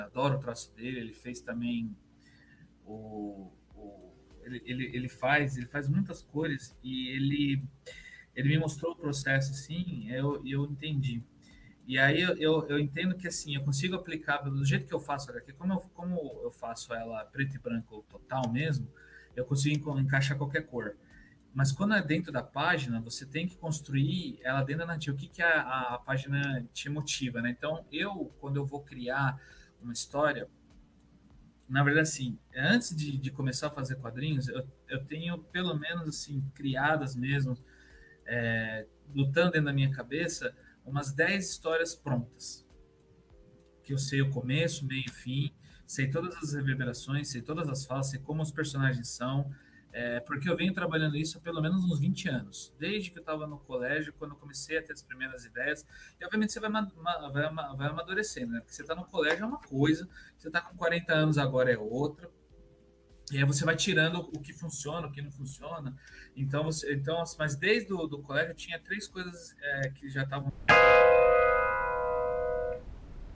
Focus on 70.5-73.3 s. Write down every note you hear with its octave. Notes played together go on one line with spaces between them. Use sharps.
B4 C5 D#5 F5 G#5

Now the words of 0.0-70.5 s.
Adoro o traço dele. Ele fez também o, o ele, ele, ele faz, ele faz muitas cores e ele ele me mostrou o processo assim, eu, eu entendi. E aí eu, eu, eu, entendo que assim, eu consigo aplicar do jeito que eu faço aqui, como eu, como eu faço ela preto e branco total mesmo, eu consigo encaixar qualquer cor. Mas quando é dentro da página, você tem que construir ela dentro da narrativa. O que, que a, a, página te motiva, né? Então, eu, quando eu vou criar uma história, na verdade, assim, antes de, de começar a fazer quadrinhos, eu, eu tenho pelo menos, assim, criadas mesmo, é, lutando dentro da minha cabeça, umas 10 histórias prontas. Que eu sei o começo, meio e fim, sei todas as reverberações, sei todas as falas, sei como os personagens são, é, porque eu venho trabalhando isso há pelo menos uns 20 anos, desde que eu estava no colégio, quando eu comecei a ter as primeiras ideias, e obviamente você vai, vai, vai amadurecendo, né? Porque você está no colégio é uma coisa, você está com 40 anos agora é outra, e aí você vai tirando o que funciona, o que não funciona. Então, você, então mas desde o do colégio tinha três coisas é, que já estavam